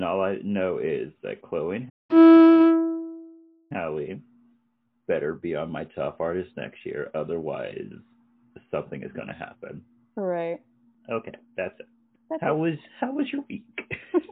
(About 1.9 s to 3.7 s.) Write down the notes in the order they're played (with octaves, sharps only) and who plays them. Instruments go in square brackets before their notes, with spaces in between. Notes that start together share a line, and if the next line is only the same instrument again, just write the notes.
[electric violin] E4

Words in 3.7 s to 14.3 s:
Halle better be on my top artist next year. Otherwise, something is going to happen. Right. Okay, that's it. That's How it. was how was your week?